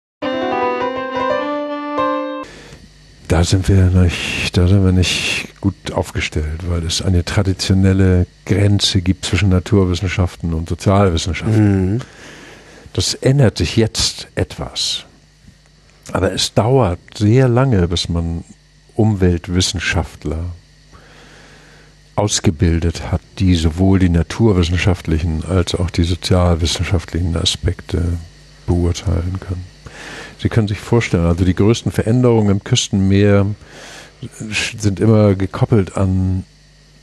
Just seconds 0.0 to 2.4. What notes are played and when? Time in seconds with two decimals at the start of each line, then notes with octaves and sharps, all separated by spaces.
0.22 C4 D4
0.33 E4
0.41 F#4
0.51 B3 G4
0.61 B4
0.80 C4 B4
0.96 C5
1.11 C4 B4
1.20 C5
1.30 D5
1.39 D4
1.69 D4
1.98 C5